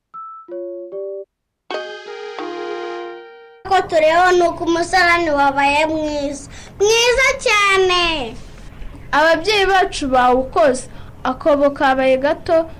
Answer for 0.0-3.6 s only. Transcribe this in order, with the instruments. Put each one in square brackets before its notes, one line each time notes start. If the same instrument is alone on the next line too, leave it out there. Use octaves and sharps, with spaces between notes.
[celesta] E6
F4 C#5
G4 D5
[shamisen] F#4 D#5 [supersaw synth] G#4 [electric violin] G6
[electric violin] A#4 G5
[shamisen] D#3 [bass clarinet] F4